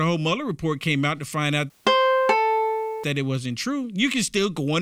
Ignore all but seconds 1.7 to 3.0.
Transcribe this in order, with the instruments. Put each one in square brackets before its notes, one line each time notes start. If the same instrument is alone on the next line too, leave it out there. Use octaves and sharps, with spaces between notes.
[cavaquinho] C5
A4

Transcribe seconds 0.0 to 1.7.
whole Mueller report came out to find out